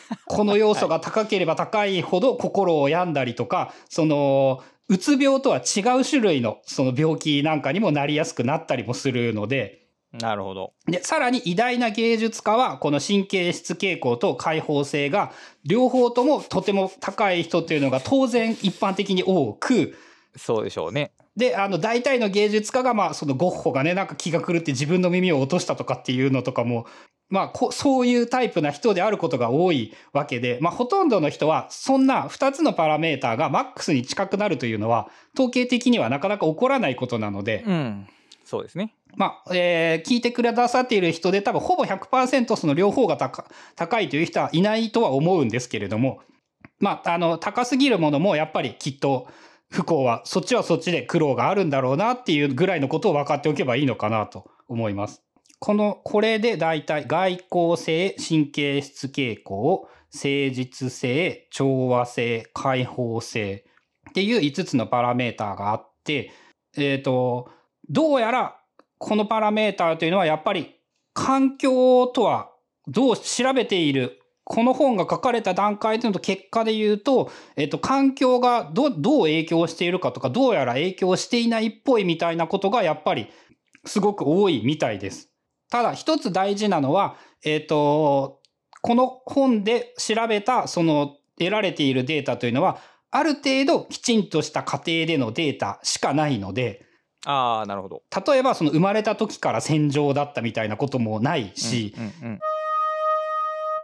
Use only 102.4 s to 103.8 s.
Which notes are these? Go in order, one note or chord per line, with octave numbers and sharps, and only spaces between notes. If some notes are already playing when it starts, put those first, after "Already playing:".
D#5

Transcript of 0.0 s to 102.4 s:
この要素が高ければ高いほど心を病んだりとか、その、うつ病とは違う種類のその病気なんかにもなりやすくなったりもするので、なるほど。で、さらに偉大な芸術家は、この神経質傾向と開放性が、両方ともとても高い人というのが当然一般的に多く、そうでしょうね。で、あの、大体の芸術家が、まあ、そのゴッホがね、なんか気が狂って自分の耳を落としたとかっていうのとかも、まあこ、そういうタイプな人であることが多いわけで、まあ、ほとんどの人は、そんな二つのパラメーターがマックスに近くなるというのは、統計的にはなかなか起こらないことなので、うん。そうですね。まあ、えー聞いてくださっている人で多分ほぼ100%その両方が高高いという人はいないとは思うんですけれども、まあ、あの、高すぎるものもやっぱりきっと不幸は、そっちはそっちで苦労があるんだろうなっていうぐらいのことを分かっておけばいいのかなと思います。この、これで大体外交性、神経質傾向、誠実性、調和性、開放性 っていう5つのパラメーターがあって、えっ、と、どうやらこのパラメーターというのはやっぱり環境とはどう調べているこの本が書かれた段階での結果で言うと、えっと、環境がど、どう影響しているかとか、どうやら影響していないっぽいみたいなことがやっぱりすごく多いみたいです。ただ一つ大事なのは、えっ、と、この本で調べた、その得られているデータというのは、ある程度きちんとした過程でのデータしかないので、ああ、なるほど。例えばその生まれた時から戦場だったみたいなこともないし。